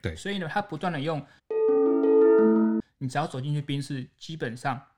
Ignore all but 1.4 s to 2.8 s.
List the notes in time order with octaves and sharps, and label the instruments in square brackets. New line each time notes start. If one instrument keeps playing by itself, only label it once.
[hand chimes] A4
C#4
E4
A4
E4
A3
A3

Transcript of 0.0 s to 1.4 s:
对，所以呢，他不断的用，